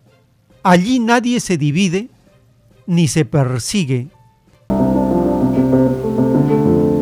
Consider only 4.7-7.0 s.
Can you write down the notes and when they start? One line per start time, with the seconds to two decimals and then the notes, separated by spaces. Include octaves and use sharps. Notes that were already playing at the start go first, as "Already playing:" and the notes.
Already playing: C2 D4
4.79 C3
4.95 D4
5.11 F3
5.26 D4
5.41 C3
5.56 C3
5.72 C3
5.87 C3
6.03 A3
6.18 C3
6.35 D3
6.50 A3
6.65 F2